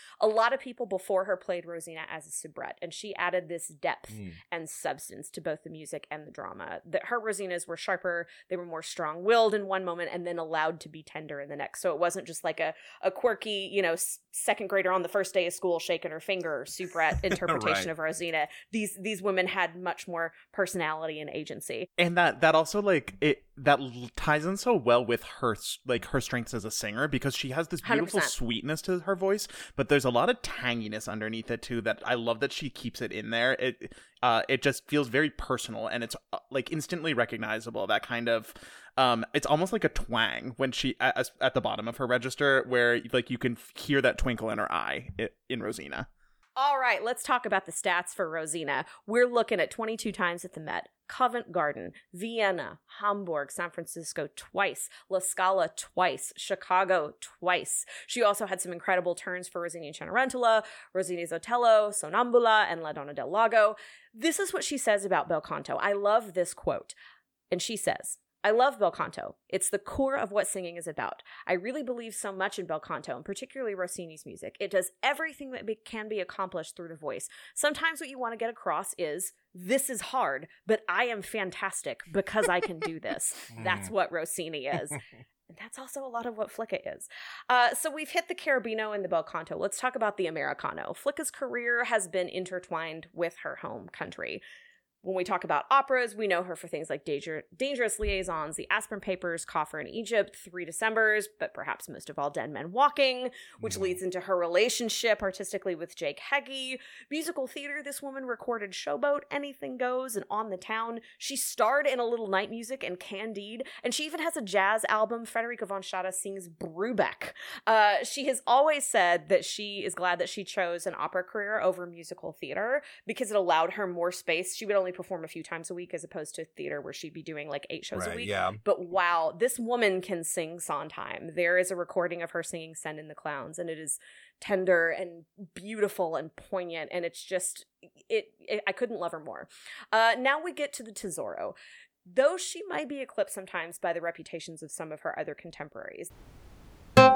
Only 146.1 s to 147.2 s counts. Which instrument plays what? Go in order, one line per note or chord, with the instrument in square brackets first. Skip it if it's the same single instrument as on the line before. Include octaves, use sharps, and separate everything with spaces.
[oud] C4